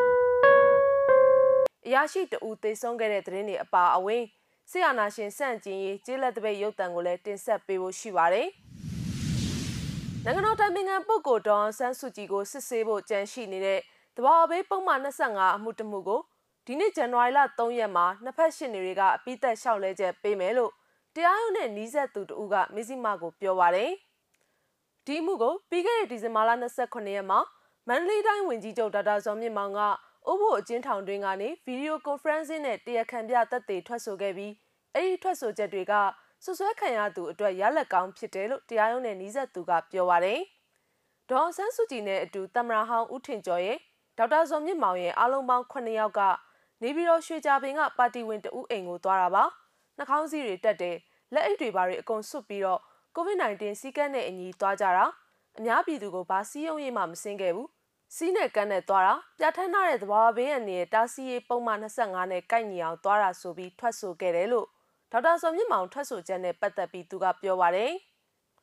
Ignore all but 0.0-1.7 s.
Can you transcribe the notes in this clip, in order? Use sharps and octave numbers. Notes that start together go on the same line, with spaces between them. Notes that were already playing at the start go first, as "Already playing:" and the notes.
Already playing: B4
C#5
C5